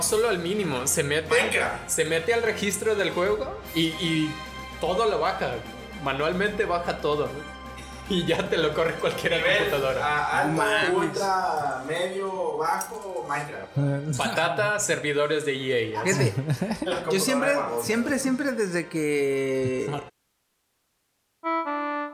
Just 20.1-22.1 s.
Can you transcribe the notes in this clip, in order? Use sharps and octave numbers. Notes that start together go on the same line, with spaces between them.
E4
D4